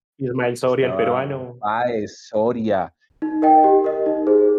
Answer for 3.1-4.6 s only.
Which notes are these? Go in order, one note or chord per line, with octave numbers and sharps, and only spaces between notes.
D#4
A#4 D#5 G5
G4
A#4 D#5
D#4
G#4 C5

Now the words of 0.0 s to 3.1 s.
Ismael Soria, el peruano. Ah, es Soria,